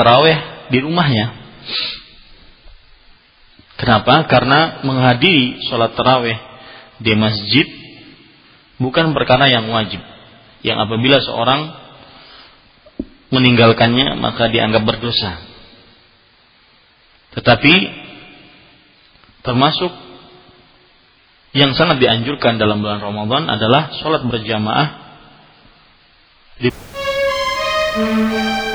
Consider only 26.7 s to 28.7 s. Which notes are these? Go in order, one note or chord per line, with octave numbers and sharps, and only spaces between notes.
C#5
C6
D#5
A3
G5